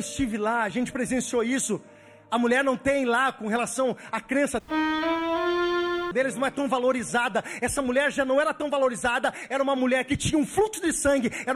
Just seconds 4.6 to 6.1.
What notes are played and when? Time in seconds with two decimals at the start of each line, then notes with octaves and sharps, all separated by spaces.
4.70 D#4
5.02 E4
5.35 F4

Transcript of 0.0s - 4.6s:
estive lá, a gente presenciou isso. A mulher não tem lá, com relação à crença